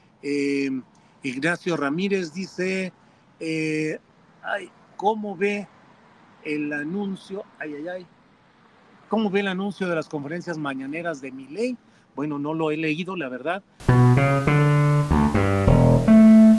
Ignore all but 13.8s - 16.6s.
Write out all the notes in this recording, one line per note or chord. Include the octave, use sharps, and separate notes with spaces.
B2
C#3
D3
D2
G2
E1
A3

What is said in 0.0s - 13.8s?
Eh, Ignacio Ramírez dice, eh, ay, ¿cómo ve el anuncio? Ay, ay, ay. ¿Cómo ve el anuncio de las conferencias mañaneras de mi ley? Bueno, no lo he leído, la verdad.